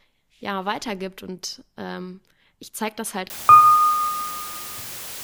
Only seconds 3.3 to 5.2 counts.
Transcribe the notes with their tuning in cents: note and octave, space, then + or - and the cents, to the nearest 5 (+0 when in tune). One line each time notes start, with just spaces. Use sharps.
D#6 -25